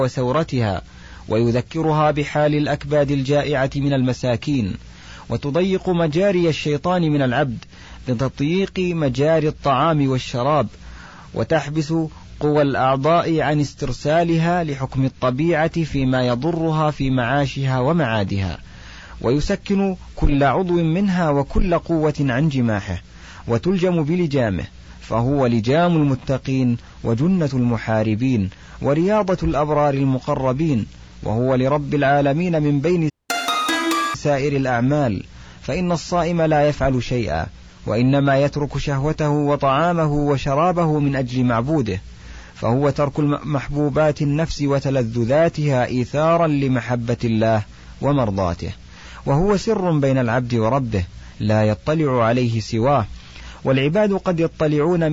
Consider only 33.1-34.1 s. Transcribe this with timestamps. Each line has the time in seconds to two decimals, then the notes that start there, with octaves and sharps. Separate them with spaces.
33.30 F5
33.48 D#6
33.68 E4
33.91 D6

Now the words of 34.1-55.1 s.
سائر الأعمال فإن الصائم لا يفعل شيئا وإنما يترك شهوته وطعامه وشرابه من أجل معبوده فهو ترك محبوبات النفس وتلذذاتها إيثارا لمحبة الله ومرضاته. وهو سر بين العبد وربه لا يطلع عليه سواه والعباد قد يطلعون